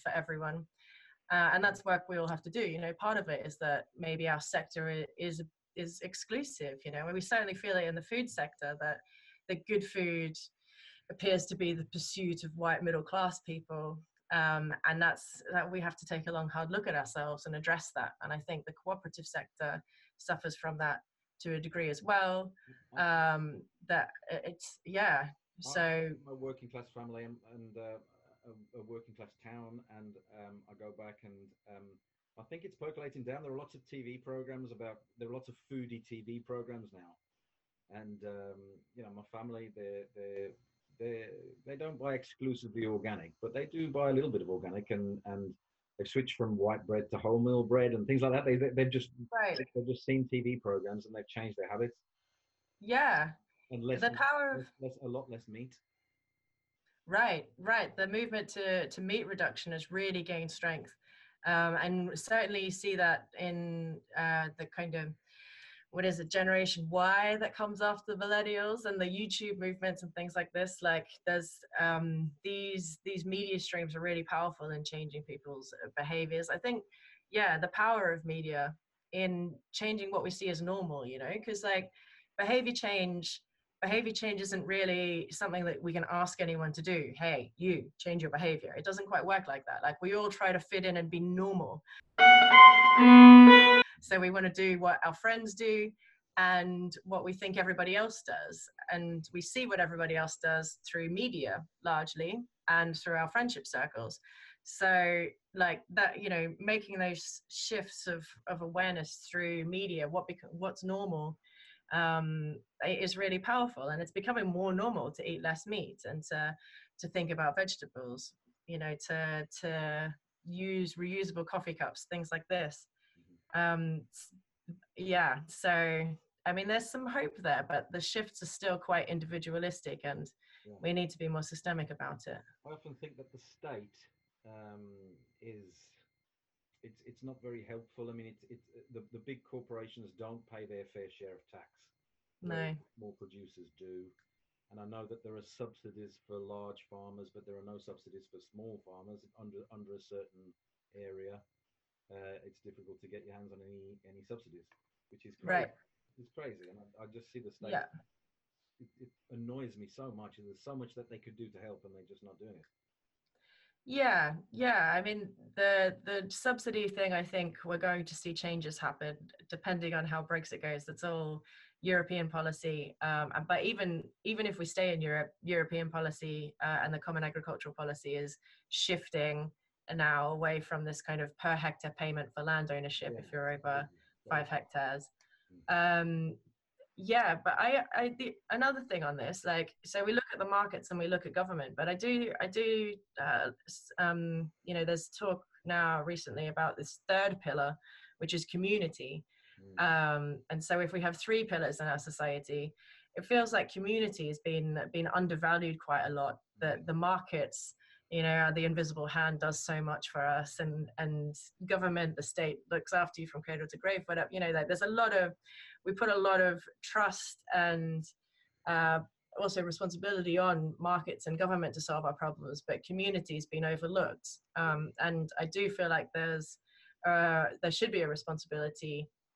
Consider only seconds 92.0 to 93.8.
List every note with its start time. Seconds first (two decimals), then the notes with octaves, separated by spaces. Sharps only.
92.19 F#5
92.52 C6
92.97 B3
93.49 B4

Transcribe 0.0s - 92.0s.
for everyone. Uh, and that's work we all have to do. You know, part of it is that maybe our sector is is exclusive. You know, and we certainly feel it in the food sector that the good food appears to be the pursuit of white middle class people um, and that's that we have to take a long hard look at ourselves and address that. And i think the cooperative sector suffers from that to a degree as well. Um, that it's yeah so I'm a working class family and, and uh, a, a, working class town and um, i go back and um, i think it's percolating down. There are lots of tv programs about there are lots of foodie tv programs now. And um, you know my family they're they're they they don't buy exclusively organic, but they do buy a little bit of organic, and and they've switched from white bread to wholemeal bread and things like that. They, they have just right. they've just seen TV programs and they've changed their habits. Yeah, and less the power less, less, a lot less meat. Right, right. The movement to to meat reduction has really gained strength, um, and certainly you see that in uh, the kind of what is it generation y that comes after the millennials and the youtube movements and things like this like there's um, these these media streams are really powerful in changing people's behaviors. I think yeah the power of media in changing what we see as normal you know because like behavior change behavior change isn't really something that we can ask anyone to do. Hey you change your behavior. It doesn't quite work like that. Like we all try to fit in and be normal.